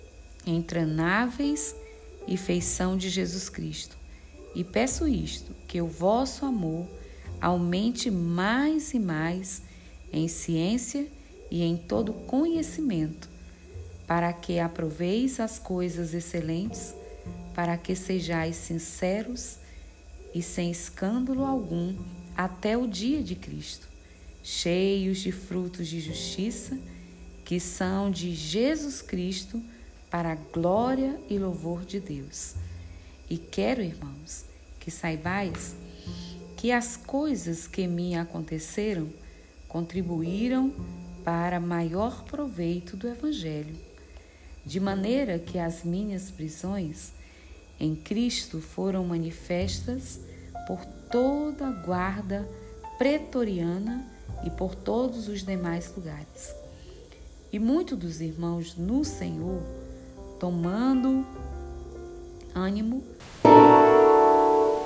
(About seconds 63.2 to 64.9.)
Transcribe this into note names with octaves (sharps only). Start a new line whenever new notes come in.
A3 D4 E4 F#4 A4 A#4